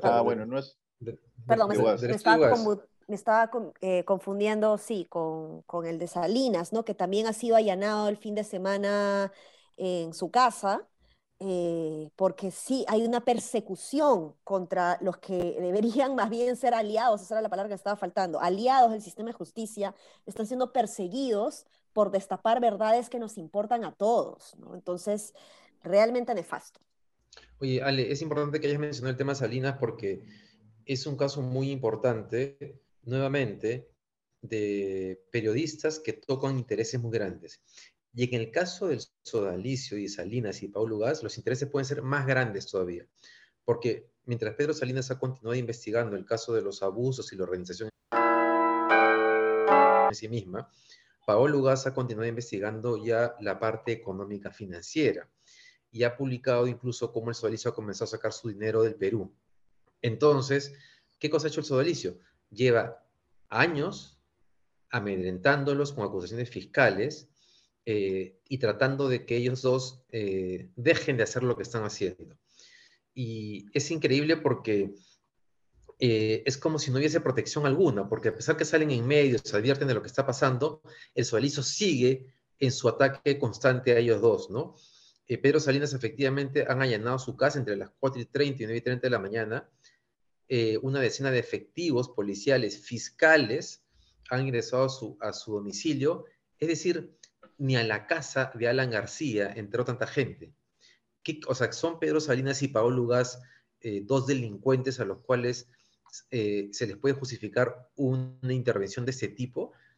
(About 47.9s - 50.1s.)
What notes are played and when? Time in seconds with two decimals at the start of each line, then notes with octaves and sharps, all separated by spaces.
48.12 A#2 E4 E5
48.89 A2 D#5 F#5 G5
49.67 G3 C#4 E5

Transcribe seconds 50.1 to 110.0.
en sí misma, Paolo Gas ha continuado investigando ya la parte económica financiera y ha publicado incluso cómo el Sodalicio ha comenzado a sacar su dinero del Perú. Entonces, ¿qué cosa ha hecho el Sodalicio? Lleva años amedrentándolos con acusaciones fiscales eh, y tratando de que ellos dos eh, dejen de hacer lo que están haciendo. Y es increíble porque eh, es como si no hubiese protección alguna, porque a pesar que salen en medios, se advierten de lo que está pasando, el Sodalicio sigue en su ataque constante a ellos dos, ¿no? Pedro Salinas efectivamente han allanado su casa entre las 4 y 30 y 9 y 30 de la mañana. una decena de efectivos policiales fiscales han ingresado a su, a su domicilio. Es decir, ni a la casa de Alan García entró tanta gente. o sea, son Pedro Salinas y Paolo Lugas eh, dos delincuentes a los cuales eh, se les puede justificar una intervención de este tipo.